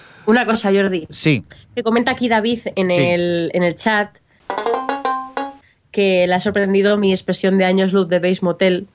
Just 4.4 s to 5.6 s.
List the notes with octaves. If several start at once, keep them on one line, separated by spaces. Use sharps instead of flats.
G3
G#3
A#3
C4
C#4
C4
C#4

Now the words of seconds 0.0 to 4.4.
Una cosa, Jordi, Sí, que comenta aquí David en, Sí. el, en el chat